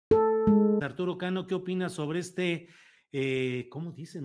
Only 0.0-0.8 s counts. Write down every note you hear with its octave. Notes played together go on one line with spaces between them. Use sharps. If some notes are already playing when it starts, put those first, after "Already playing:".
A4
G#3